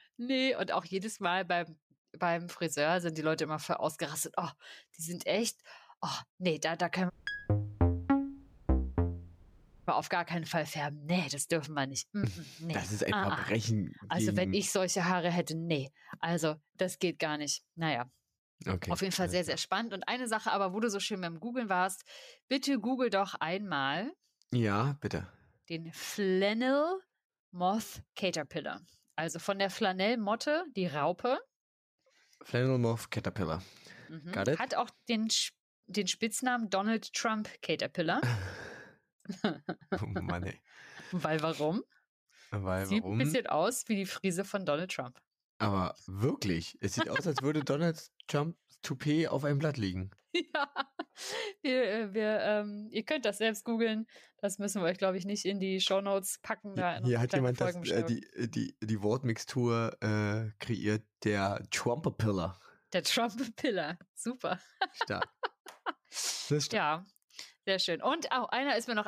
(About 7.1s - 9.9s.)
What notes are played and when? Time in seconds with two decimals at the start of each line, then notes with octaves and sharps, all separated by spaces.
7.27 G#6
7.50 G#2
7.81 F2
8.10 C#4
8.69 C2
8.98 F2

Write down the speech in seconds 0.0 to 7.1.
Nee, und auch jedes Mal beim, beim Friseur sind die Leute immer voll ausgerastet. Oh, die sind echt, oh, nee, da, da können